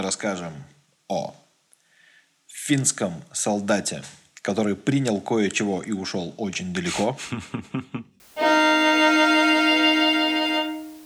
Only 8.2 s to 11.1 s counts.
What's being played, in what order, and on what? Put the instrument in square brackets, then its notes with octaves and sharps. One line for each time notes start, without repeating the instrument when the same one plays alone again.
[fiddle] D#4 F5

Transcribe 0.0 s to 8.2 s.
расскажем о финском солдате, который принял кое-чего и ушел очень далеко.